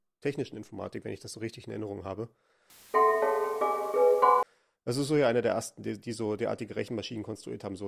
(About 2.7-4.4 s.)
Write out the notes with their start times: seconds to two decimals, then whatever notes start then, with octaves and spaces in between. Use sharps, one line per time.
2.94 A4 E5 F#5 G5 C6
3.22 G#4 C#5 F5 A5
3.44 G5
3.61 G4 D#5 F5 G#5 D6
3.94 G#4 B4 G#5
4.22 C5 F#5 G#5 B5 C6 D6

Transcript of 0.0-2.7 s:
technischen Informatik, wenn ich das so richtig in Erinnerung habe.